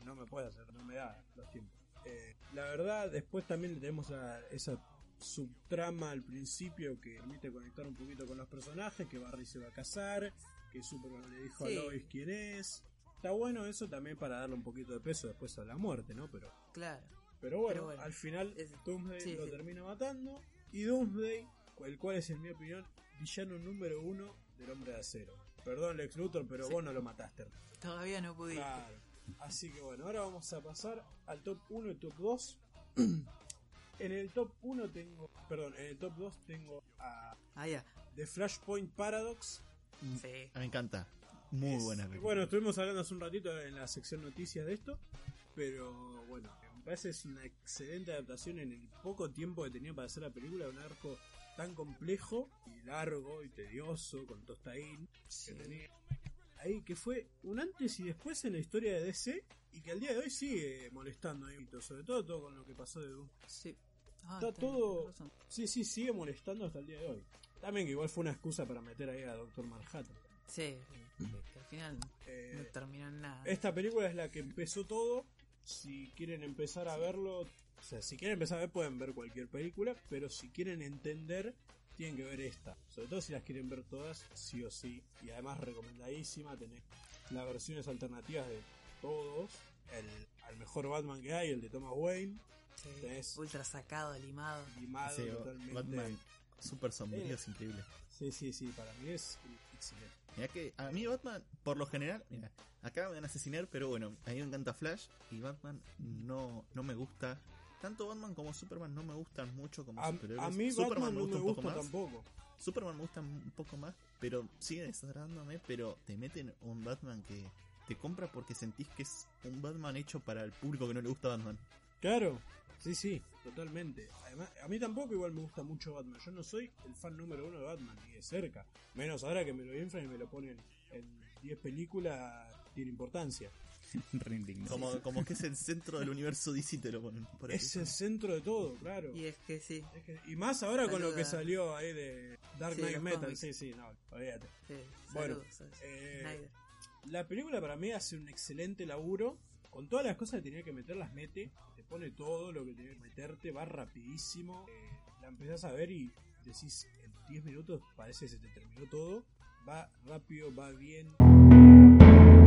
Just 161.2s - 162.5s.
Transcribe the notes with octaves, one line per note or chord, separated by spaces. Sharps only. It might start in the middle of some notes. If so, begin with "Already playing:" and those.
Already playing: E2 B2
B3
E2 D3 A3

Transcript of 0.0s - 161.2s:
No me puede hacer, no me da los tiempos. Eh, la verdad, después también tenemos a esa subtrama al principio que permite conectar un poquito con los personajes, que Barry se va a casar, que Superman le dijo Sí. a Lois quién es. Está bueno eso también para darle un poquito de peso después a la muerte, ¿no? Pero Claro. pero bueno, Pero bueno, al final es- Doomsday sí, lo sí. termina matando. Y Doomsday, el cual es en mi opinión villano número uno del hombre de acero. Perdón Lex Luthor, pero Sí. vos no lo mataste. Todavía no pudiste. Claro. Así que bueno, ahora vamos a pasar al top 1 y top 2. en el top 1 tengo, perdón, en el top 2 tengo a Ah, ya. The Flashpoint Paradox. Sí. Me encanta. Muy buena película. Bueno, estuvimos hablando hace un ratito en la sección noticias de esto, pero bueno, me parece es una excelente adaptación en el poco tiempo que tenía para hacer la película, un arco tan complejo y largo y tedioso con Tostaín Sí. que tenía ahí que fue un antes y después en la historia de DC y que al día de hoy sigue molestando ahí, sobre todo todo con lo que pasó de Doom. Sí. Ah, Está todo-. Sí, sí, sigue molestando hasta el día de hoy. También que igual fue una excusa para meter ahí a Doctor Manhattan. Sí, que al final Eh, no terminó en nada. Esta película es la que empezó todo. Si quieren empezar a verlo, o sea, si quieren empezar a ver, pueden ver cualquier película, pero si quieren entender, tienen que ver esta. Sobre todo si las quieren ver todas, sí o sí. Y además, recomendadísima, tenés las versiones alternativas de todos. El, al mejor Batman que hay, el de Thomas Wayne, Sí, Ultra sacado, limado. limado Sí, totalmente. Batman super sombrío, Eh. es increíble. Sí, sí, sí, para mí es excelente. Mira que a mí Batman, por lo general, mira, acá me van a asesinar, pero bueno, a mí me encanta Flash y Batman no, no me gusta. Tanto Batman como Superman no me gustan mucho como A, superhéroes. a mí Superman Batman no me un poco gusta más. tampoco. Superman me gusta un poco más, pero sigue desagradándome, pero te meten un Batman que te compra porque sentís que es un Batman hecho para el público que no le gusta Batman. Claro, sí, sí, totalmente. Además, a mí tampoco igual me gusta mucho Batman. Yo no soy el fan número uno de Batman, ni de cerca. Menos ahora que me lo inflan y me lo ponen en 10 películas, tiene importancia. Como, como que es el centro del universo DC te lo ponen por ahí. Es el centro de todo, claro. Y es que sí, Es que- y más ahora con lo que salió ahí de Dark Sí, Knight Metal. Sí, sí, no, olvídate. sí. Bueno, saludos eh. La película para mí hace un excelente laburo. Con todas las cosas que tenía que meter, las mete. Te pone todo lo que tenía que meterte. Va rapidísimo. eh, la empezás a ver y decís en 10 minutos parece que se te terminó todo. Va rápido, va bien.